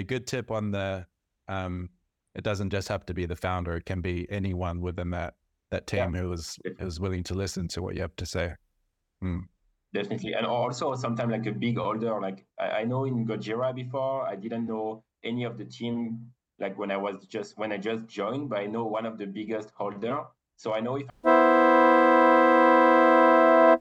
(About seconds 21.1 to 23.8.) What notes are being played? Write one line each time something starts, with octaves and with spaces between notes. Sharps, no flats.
B3 E4 C5 E5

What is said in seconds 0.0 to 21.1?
good tip on the um, it doesn't just have to be the founder, it can be anyone within that that team yeah. who was who was willing to listen to what you have to say. Mm. Definitely, and also sometimes like a big holder. Like I, I know in Gojira before, I didn't know any of the team. Like when I was just when I just joined, but I know one of the biggest holder. So I know if